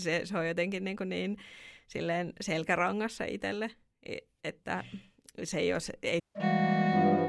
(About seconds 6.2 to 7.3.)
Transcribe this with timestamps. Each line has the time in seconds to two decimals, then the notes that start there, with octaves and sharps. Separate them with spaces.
6.37 E3 G3 G#3 A#3 F#4
6.88 G2 F3 B3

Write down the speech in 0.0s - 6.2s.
se, se on jotenkin niin, kuin niin silleen selkärangassa itselle, että se ei, ole, ei